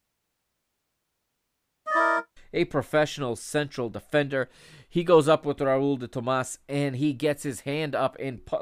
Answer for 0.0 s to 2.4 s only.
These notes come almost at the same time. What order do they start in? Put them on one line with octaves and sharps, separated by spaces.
D#5 D5 E4 A#4